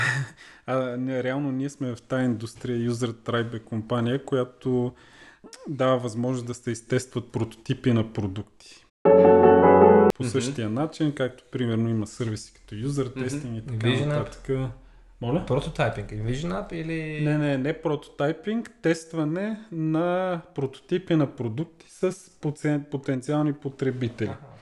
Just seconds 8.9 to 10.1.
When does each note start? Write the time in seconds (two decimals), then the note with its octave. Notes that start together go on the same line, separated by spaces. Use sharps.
9.05 F#2 A4 C#5
9.24 F#2 F#4 A4
9.43 F#2 F#4 A4
9.62 F#2 G#4 B4
9.81 G#3 F#4 A4